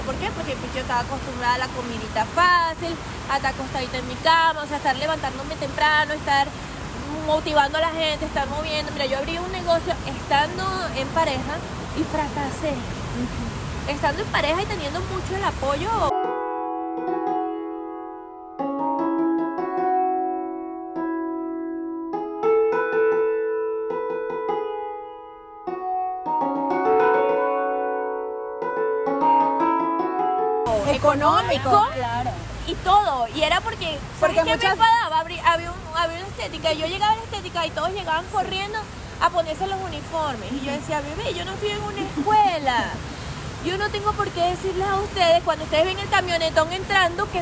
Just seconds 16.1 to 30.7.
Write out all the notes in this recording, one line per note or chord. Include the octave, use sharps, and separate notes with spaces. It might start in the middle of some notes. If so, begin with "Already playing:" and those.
Already playing: E4 F#4 G#4
B4
B4
F#4 G#4
G#4
C#4
D#4
E4
E4
E4
F#4
F#4
E4
G#4
A4
B4
A4
A4
B4
B4
B4
G#4
F#4
D#4
C#4
D#4
F#4
A4
B4
C#5
B4
B4
A4
C#4
D#4
D#4
E4
E4
F#4
G#4
A4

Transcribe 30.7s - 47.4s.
económico, Claro. y todo. Y era porque, Porque muchas- me enfadaba? Había, un- había una estética. Yo llegaba a la estética y todos llegaban corriendo a ponerse los uniformes. Y yo decía, bebé, yo no estoy en una escuela. Yo no tengo por qué decirles a ustedes cuando ustedes ven el camionetón entrando que